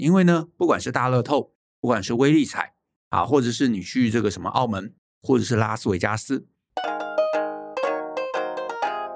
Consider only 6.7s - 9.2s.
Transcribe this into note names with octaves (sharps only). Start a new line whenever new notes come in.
F#5
D#3 G#3 F5
F5
D#5
D#3 G#3
C5
D#3 F#3 A#3 C#5
C5
D#3 F#3 A#3 C5
C5
A#4
C3 F3 G#3 G#4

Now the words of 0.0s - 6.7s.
因为呢，不管是大乐透，不管是威力彩啊，或者是你去这个什么澳门，或者是拉斯维加斯。